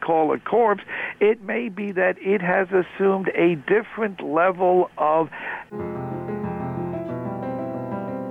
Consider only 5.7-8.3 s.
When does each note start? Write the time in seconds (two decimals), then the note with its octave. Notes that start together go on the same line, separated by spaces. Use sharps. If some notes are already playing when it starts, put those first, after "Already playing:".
Already playing: C3 F3 G#3
5.79 F2
5.95 C3
6.11 F3
6.28 G#3
6.44 F2
6.60 C3
6.77 F3
6.93 E4
7.09 B2
7.25 G3
7.42 C4
7.59 E4
7.74 B2
7.91 G3
8.08 C4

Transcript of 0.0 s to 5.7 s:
call a corpse, it may be that it has assumed a different level of